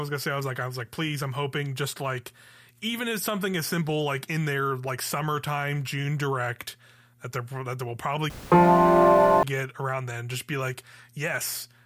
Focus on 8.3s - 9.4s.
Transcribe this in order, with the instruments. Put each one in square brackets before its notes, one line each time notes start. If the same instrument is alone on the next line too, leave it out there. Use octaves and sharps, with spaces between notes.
[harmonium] C3 G3 D4 F4 [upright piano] F3